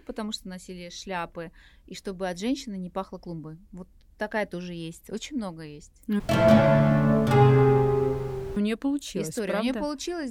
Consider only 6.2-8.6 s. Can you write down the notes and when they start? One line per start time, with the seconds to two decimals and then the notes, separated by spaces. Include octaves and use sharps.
6.29 F3 A3 E4
6.48 D3 A3 C#4
7.27 C3 G#4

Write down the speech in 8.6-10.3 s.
у нее получилось. История. Правда? У нее получилось,